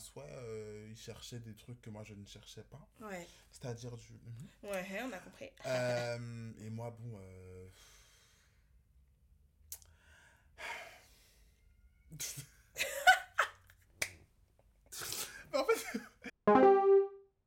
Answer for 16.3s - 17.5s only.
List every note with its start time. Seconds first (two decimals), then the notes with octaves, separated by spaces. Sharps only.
16.47 G#3
16.55 C4
16.63 G4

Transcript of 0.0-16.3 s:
soit euh, ils cherchaient des trucs que moi je ne cherchais pas, Ouais. c'est-à-dire du... Mhm. Ouais, on a compris. Euh, et moi, bon... Mais en fait,